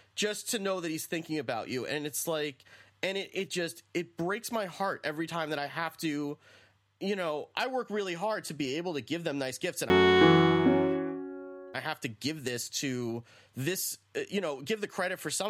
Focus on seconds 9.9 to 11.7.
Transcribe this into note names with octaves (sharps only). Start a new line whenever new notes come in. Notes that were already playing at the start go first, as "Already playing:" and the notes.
Already playing: F#2 A3 F#4
E3
C#4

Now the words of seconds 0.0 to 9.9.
just to know that he's thinking about you. And it's like and it, it just it breaks my heart every time that i have to you know, I work really hard to be able to give them nice gifts, and